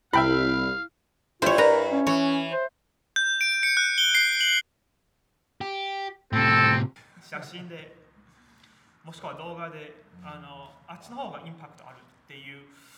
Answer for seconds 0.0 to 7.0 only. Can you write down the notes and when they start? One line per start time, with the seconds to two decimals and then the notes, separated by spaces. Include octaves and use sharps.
0.13 C2 E4 E5 F5 G5 B5
1.42 G2 E4 F4 C5 C#5
1.58 A#4 B4 A#5
1.92 C#4
2.07 E3 C#5
2.51 C5
3.16 G6
3.41 D7
3.63 C#7
3.77 F#6
3.98 G7
4.15 C7
4.41 F#7
5.61 G4
6.33 A2 C3 C4 A4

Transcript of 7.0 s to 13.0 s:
写真でもしくは動画でうん。あのあっちの方がインパクトあるっていう